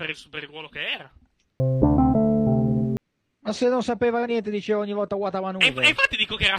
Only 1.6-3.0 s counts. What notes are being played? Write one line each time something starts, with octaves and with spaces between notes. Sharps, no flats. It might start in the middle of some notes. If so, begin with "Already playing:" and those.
Already playing: C3
D2 D4
C4
D2 A3
C3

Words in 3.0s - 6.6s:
Ma se non sapeva niente, diceva ogni volta a E, e infatti dico che era